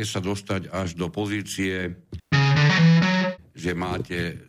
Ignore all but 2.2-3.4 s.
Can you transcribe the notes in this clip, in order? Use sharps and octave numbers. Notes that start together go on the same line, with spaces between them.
C#3
D3
F#3
E3
F#3